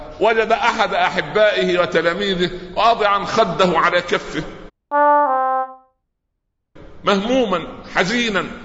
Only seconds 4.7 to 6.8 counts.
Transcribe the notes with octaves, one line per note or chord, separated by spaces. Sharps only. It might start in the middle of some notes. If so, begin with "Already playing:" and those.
D4
C4